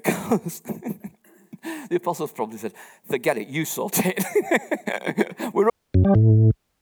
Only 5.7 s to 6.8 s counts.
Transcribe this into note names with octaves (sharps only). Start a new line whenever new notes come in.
F#2
G3
A2